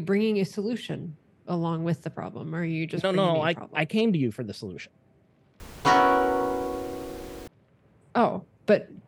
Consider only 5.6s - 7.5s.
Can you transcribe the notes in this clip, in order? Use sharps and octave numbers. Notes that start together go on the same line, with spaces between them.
B3 C#4 E4 F#4 A#4